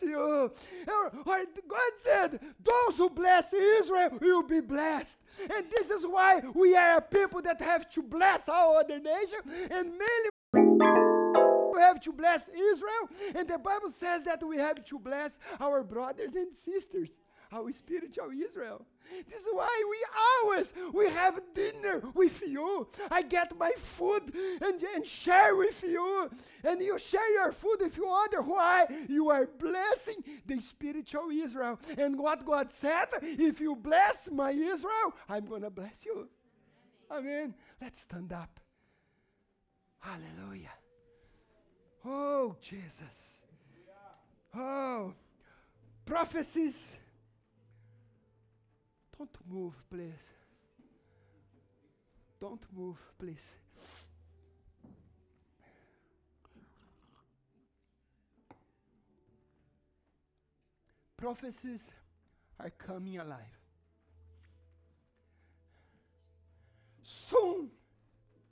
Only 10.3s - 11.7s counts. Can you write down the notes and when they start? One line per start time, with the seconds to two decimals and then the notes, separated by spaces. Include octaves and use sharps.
10.54 A3 C4 D#4 F4 G4 G#4
10.80 D#5 A5 B5 C6 D6 G#6
10.95 F4 A4 A5
11.34 G4 B4 C5 D#5 E5 G#5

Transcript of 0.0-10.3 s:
you. Or, or God said, those who bless Israel will be blessed. And this is why we are a people that have to bless our other nation, and mainly